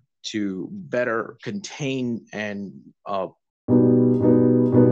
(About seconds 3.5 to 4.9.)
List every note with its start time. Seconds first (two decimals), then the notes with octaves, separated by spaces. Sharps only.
3.68 B2 G3 B3 D#4
4.20 B2 G3 B3 D#4
4.72 B2 G3 B3 D#4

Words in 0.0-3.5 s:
to better contain and uh,